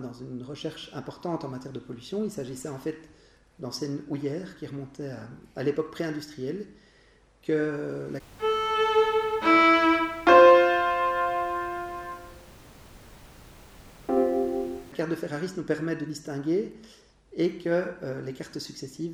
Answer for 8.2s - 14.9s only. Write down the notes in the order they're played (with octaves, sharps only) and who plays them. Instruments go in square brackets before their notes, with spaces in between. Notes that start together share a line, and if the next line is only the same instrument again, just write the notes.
[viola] A4
E4
[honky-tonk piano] F4 C5
[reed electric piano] C4 F4 G4